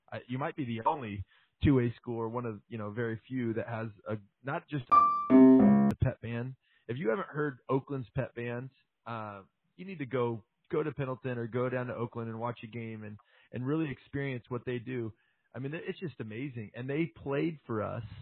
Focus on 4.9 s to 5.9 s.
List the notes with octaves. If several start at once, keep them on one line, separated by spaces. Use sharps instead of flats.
D6
C3
C#2